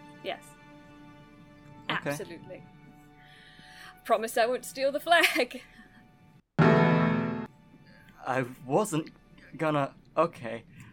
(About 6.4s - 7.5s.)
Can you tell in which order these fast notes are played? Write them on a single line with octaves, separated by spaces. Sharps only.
E2 B2 A3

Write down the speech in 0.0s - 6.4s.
yes. Okay. Absolutely. Promise I won't steal the flag.